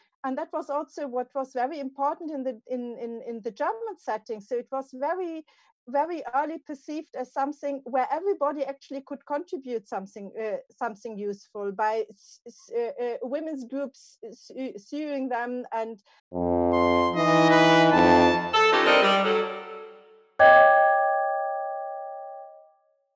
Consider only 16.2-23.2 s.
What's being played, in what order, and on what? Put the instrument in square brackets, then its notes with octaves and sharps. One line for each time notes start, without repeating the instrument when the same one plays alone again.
[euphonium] F2
[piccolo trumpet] C6
[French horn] E3 [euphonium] D#4 [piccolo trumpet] D#5
[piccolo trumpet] B4
[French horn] F2 [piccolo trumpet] A5
[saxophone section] A4
C#4 D#4 F4 G4 A4 B4
G3 C4 D4 A4 A#4 D#5
G3
F#3 A4
[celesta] C#5 D#5 G5 D6 G#6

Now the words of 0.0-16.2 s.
And that was also what was very important in the in, in, in the German setting. So it was very very early perceived as something where everybody actually could contribute something uh, something useful by uh, uh, women's groups su- suing them and